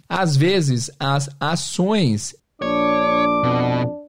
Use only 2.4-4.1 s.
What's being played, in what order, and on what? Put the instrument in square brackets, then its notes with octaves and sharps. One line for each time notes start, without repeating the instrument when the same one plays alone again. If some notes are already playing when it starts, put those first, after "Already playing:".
[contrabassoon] A#1 [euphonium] D4 [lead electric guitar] C#5 [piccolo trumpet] D6
[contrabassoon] F2 [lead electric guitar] B2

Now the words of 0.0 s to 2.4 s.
Às vezes, as ações